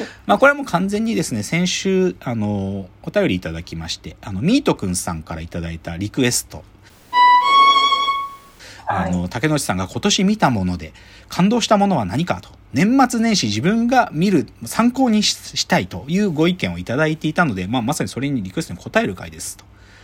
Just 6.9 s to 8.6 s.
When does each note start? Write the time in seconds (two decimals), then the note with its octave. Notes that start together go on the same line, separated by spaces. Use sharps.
7.13 B5
7.43 C#6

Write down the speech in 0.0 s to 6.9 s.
まあこれはもう完全にですね、先週、あの、お便りいただきまして、あの、ミートくんさんからいただいたリクエスト。